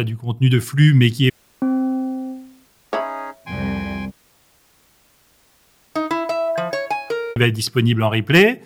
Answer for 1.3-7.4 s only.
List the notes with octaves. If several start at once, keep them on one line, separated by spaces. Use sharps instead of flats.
C4
C#4 D#4 G#4 C#5 E5 B5
C2 F2 G5 G#5 C6
D#4
E4
E5
F3
C#5
G#5
A#4